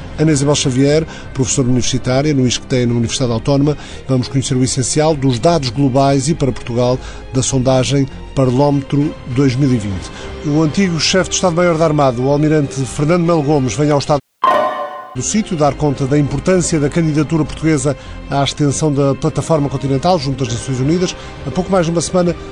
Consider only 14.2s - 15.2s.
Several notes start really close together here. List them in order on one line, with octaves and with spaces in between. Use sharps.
C6 D#5 F#5 D5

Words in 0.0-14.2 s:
Ana Isabel Xavier, professora universitária no ISCTE na Universidade Autónoma. Vamos conhecer o essencial dos dados globais e para Portugal da sondagem Parlómetro 2020. O antigo chefe de Estado-Maior da Armada, o almirante Fernando Melo Gomes, vem ao Estado